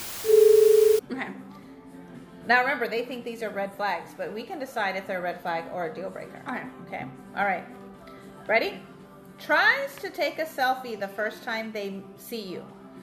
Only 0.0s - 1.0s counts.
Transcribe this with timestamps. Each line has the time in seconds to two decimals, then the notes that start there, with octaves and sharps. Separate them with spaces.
0.24 G#4 A4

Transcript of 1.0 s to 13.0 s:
Okay. Now remember, they think these are red flags, but we can decide if they're a red flag or a deal breaker. Okay. Okay. All right. Ready? Tries to take a selfie the first time they see you.